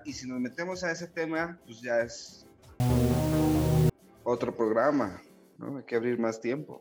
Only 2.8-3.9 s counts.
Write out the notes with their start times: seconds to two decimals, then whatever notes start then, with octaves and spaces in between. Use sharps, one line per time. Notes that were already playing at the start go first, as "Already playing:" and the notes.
Already playing: B2
2.89 D#2
3.10 D#3
3.33 D#3
3.54 D#2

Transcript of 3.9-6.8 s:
otro programa, ¿no? Hay que abrir más tiempo.